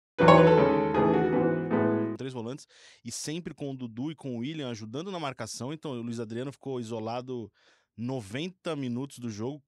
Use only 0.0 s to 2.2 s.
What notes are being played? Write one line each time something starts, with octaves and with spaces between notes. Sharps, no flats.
E2 D#3 F#3 B4
C#5
B4
A4
D#2 C#3 G#3 C#4
D#2 C#3 E3 A3 G#4
F#4
G#2 E3 B3 F#4
A2 G#3 B3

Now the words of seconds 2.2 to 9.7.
três volantes e sempre com o Dudu e com o William ajudando na marcação. Então o Luiz Adriano ficou isolado 90 minutos do jogo,